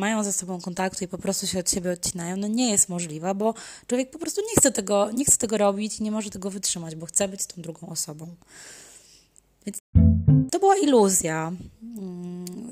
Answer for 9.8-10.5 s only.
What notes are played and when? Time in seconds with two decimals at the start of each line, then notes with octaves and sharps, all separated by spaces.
9.95 F2 E3 A3
10.28 D3 A3 C4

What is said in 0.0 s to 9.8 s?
mają ze sobą kontaktu i po prostu się od siebie odcinają, no nie jest możliwa, bo człowiek po prostu nie chce tego, nie chce tego robić i nie może tego wytrzymać, bo chce być tą drugą osobą. Więc